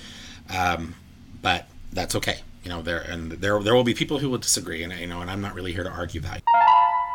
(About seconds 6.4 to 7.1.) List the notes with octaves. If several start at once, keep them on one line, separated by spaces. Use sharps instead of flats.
A#5
F5
A5
B5